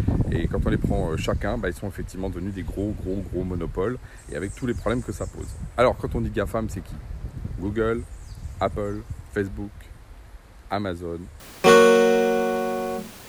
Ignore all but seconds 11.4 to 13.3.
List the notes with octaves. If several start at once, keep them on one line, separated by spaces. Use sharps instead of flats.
F#3 A#3 F#4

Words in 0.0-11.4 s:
et quand on les prend euh, chacun, bah, ils sont effectivement devenus des gros, gros, gros monopoles, et avec tous les problèmes que ça pose. Alors quand on dit GAFAM, c'est qui? Google, Apple, Facebook, Amazon